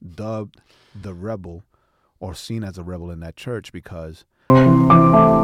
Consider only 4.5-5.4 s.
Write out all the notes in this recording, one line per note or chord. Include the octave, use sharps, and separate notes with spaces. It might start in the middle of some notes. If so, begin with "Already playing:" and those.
Already playing: C3 C6
E3
E3 D6
A3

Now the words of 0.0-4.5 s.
dubbed the rebel or seen as a rebel in that church because